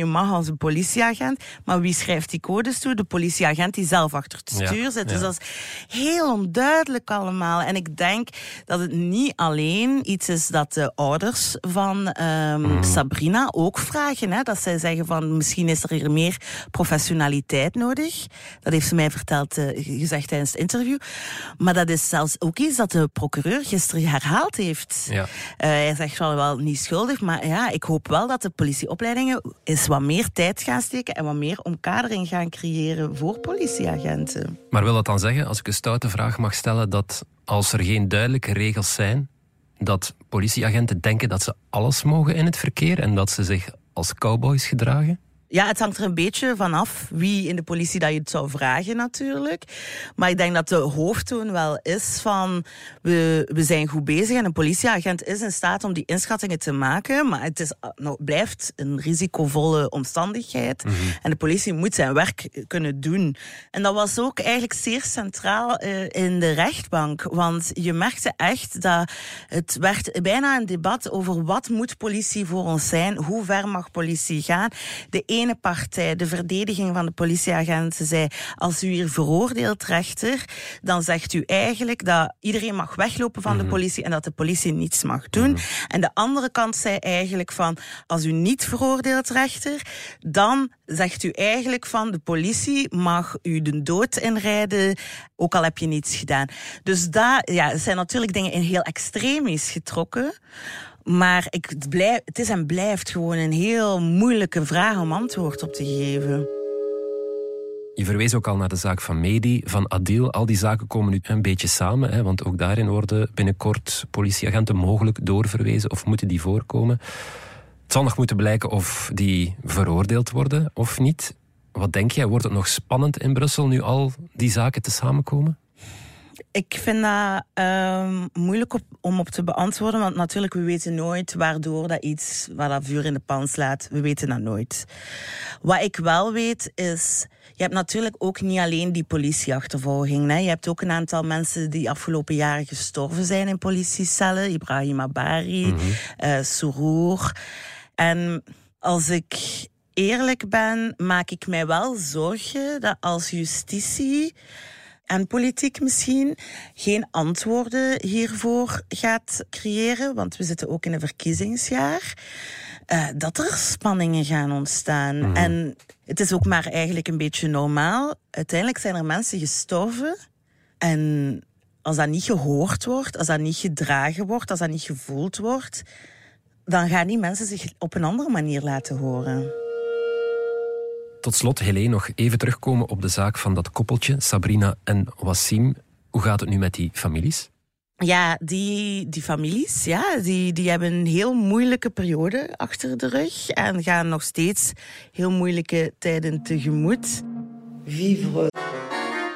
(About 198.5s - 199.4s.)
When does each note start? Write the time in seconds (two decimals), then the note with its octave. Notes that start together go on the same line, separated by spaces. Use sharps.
198.56 D3 E3 C4 F#4
198.72 C3
198.91 A#3 D4 D#4 F4 F#4 C#5
199.11 D#4 F4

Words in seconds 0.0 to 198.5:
mag als een politieagent. Maar wie schrijft die codes toe? De politieagent die zelf achter het Ja, stuur zit. Dus ja. dat is heel onduidelijk allemaal. En ik denk dat het niet alleen iets is dat de ouders van ehm, Mhm. Sabrina ook vragen. Hè? Dat zij zeggen van misschien is er hier meer professionaliteit nodig. Dat heeft ze mij verteld, eh, gezegd tijdens het interview. Maar dat is zelfs ook iets dat de procureur gisteren herhaald heeft. Ja. Eh, hij zegt wel, wel niet schuldig, maar ja, ik hoop wel dat de politieopleidingen eens wat meer tijd gaan steken en wat meer omkadering gaan creëren voor politieagenten. Maar wil dat dan zeggen, als ik een stoute vraag mag stellen, dat als er geen duidelijke regels zijn, dat politieagenten denken dat ze alles mogen in het verkeer en dat ze zich als cowboys gedragen? Ja, het hangt er een beetje vanaf wie in de politie dat je het zou vragen natuurlijk. Maar ik denk dat de hoofdtoon wel is van we, we zijn goed bezig en een politieagent is in staat om die inschattingen te maken. Maar het is, nou, blijft een risicovolle omstandigheid. Mhm. En de politie moet zijn werk kunnen doen. En dat was ook eigenlijk zeer centraal uh, in de rechtbank. Want je merkte echt dat het werd bijna een debat over wat moet politie voor ons zijn, hoe ver mag politie gaan. De ene partij, de verdediging van de politieagenten, zei: als u hier veroordeelt, rechter, dan zegt u eigenlijk dat iedereen mag weglopen van de politie en dat de politie niets mag doen. En de andere kant zei eigenlijk van: als u niet veroordeelt, rechter, dan zegt u eigenlijk van de politie mag u de dood inrijden, ook al heb je niets gedaan. Dus daar ja, zijn natuurlijk dingen in heel extremis getrokken. Maar ik, het, blijf, het is en blijft gewoon een heel moeilijke vraag om antwoord op te geven. Je verwees ook al naar de zaak van Medi, van Adil. Al die zaken komen nu een beetje samen, hè, want ook daarin worden binnenkort politieagenten mogelijk doorverwezen of moeten die voorkomen. Het zal nog moeten blijken of die veroordeeld worden of niet. Wat denk jij, wordt het nog spannend in Brussel nu al die zaken te samenkomen? Ik vind dat um, moeilijk op, om op te beantwoorden, want natuurlijk, we weten nooit waardoor dat iets, waar dat vuur in de pan slaat, we weten dat nooit. Wat ik wel weet is, je hebt natuurlijk ook niet alleen die politieachtervolging. Hè. Je hebt ook een aantal mensen die afgelopen jaren gestorven zijn in politiecellen. Ibrahim Abari, mm -hmm. uh. En als ik eerlijk ben, maak ik mij wel zorgen dat als justitie en politiek misschien geen antwoorden hiervoor gaat creëren, want we zitten ook in een verkiezingsjaar, uh, dat er spanningen gaan ontstaan. Mm. En het is ook maar eigenlijk een beetje normaal. Uiteindelijk zijn er mensen gestorven en als dat niet gehoord wordt, als dat niet gedragen wordt, als dat niet gevoeld wordt, dan gaan die mensen zich op een andere manier laten horen. Tot slot, Helene, nog even terugkomen op de zaak van dat koppeltje, Sabrina en Wassim. Hoe gaat het nu met die families? Ja, die, die families, ja, die, die hebben een heel moeilijke periode achter de rug en gaan nog steeds heel moeilijke tijden tegemoet. Vivre,